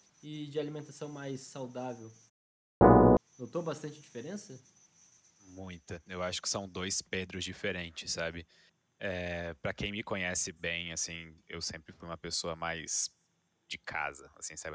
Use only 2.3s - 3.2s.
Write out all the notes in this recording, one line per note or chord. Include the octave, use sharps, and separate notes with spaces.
B1 A#2 G#3 B3